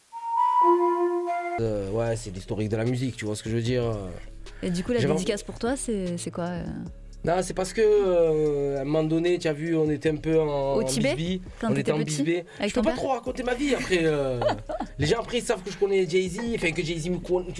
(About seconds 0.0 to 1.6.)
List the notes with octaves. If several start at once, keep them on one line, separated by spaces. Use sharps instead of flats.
A#5
B5
F4
F5